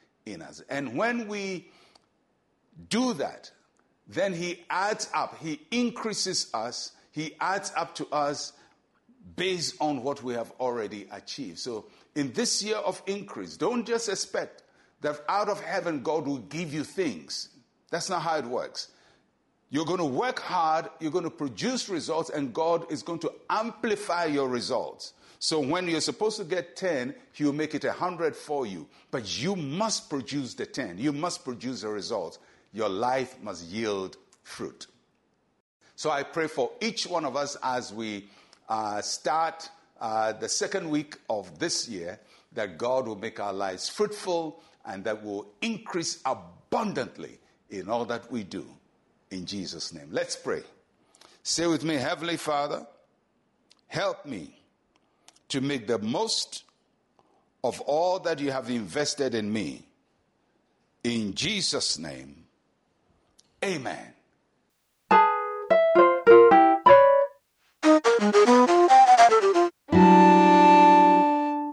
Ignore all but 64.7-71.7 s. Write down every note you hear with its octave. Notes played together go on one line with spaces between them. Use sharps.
G#4 B4 A5
E5
F4 C5
F4 A#4
E4 G4
B4 C#5 D5 B5
D#4
A#4
G#3
G#4
B3
F4
G5
F#5
F5
A4
G4
F4
F#3 G3 D4 E4 A5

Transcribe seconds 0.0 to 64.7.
in us. And when we do that, then he adds up, he increases us, he adds up to us based on what we have already achieved. So, in this year of increase, don't just expect that out of heaven God will give you things. That's not how it works. You're going to work hard, you're going to produce results, and God is going to amplify your results. So when you're supposed to get 10, He'll make it 100 for you. But you must produce the 10. You must produce the results your life must yield fruit. So I pray for each one of us as we uh, start uh, the second week of this year that God will make our lives fruitful and that will increase abundantly in all that we do. in Jesus' name. Let's pray. Say with me, Heavenly Father, help me to make the most of all that you have invested in me. In Jesus' name, amen